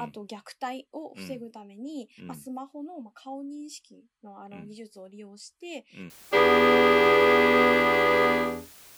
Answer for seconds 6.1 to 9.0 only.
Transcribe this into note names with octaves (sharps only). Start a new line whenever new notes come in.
E2 B3 D4 G4 G#4